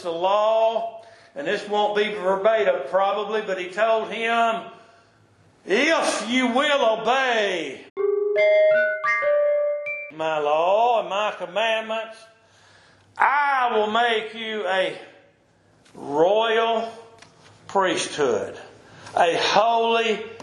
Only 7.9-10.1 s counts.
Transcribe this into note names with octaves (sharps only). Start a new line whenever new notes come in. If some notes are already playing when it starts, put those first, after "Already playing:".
G4 G#4
D#5 C7
F6 F#6
D6 G#6 A#6 C7
C#5 D5 D6
D7